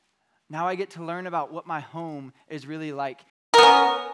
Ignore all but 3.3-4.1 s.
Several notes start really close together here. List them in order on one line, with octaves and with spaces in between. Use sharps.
A#4 B3 C#4